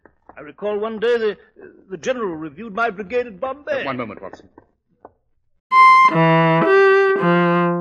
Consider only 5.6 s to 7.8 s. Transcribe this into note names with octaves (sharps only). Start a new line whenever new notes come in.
C6
E3
G4
F3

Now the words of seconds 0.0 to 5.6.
I recall one day the, the general reviewed my brigade at Bombay. One moment, Watson.